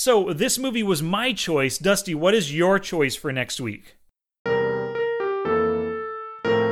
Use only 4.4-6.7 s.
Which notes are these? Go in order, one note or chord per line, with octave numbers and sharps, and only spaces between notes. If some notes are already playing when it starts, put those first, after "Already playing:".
E2 C3 G3 A#4
A#4
G4
F2 E3 A#3 A4
A2 F3 C4 A#4